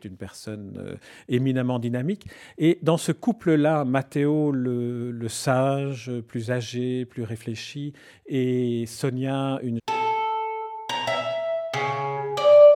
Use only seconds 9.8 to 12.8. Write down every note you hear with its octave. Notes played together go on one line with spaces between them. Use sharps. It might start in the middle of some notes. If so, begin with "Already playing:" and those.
A4
A#5
E5
C#3
D5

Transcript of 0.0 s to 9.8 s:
une personne euh, éminemment dynamique. Et dans ce couple-là, Matteo, le, sage, plus âgé, plus réfléchi, et Sonia, une